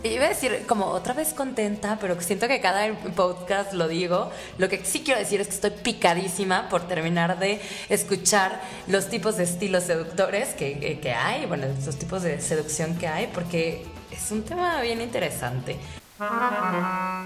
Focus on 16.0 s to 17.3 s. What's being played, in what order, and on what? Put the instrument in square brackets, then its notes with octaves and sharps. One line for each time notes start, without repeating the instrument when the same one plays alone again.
[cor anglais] G#3
A#3
B3
G#3
F#3
F3
F#3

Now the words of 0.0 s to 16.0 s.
Iba a decir como otra vez contenta, pero siento que cada podcast lo digo. Lo que sí quiero decir es que estoy picadísima por terminar de escuchar los tipos de estilos seductores que, que hay, bueno, los tipos de seducción que hay, porque es un tema bien interesante.